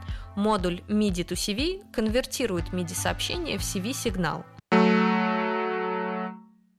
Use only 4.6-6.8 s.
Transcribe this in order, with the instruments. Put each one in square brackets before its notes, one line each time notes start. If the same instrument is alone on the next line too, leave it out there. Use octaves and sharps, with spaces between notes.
[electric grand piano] F#3 A3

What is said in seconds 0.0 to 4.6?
Модуль MIDI to CV конвертирует MIDI-сообщение в CV-сигнал,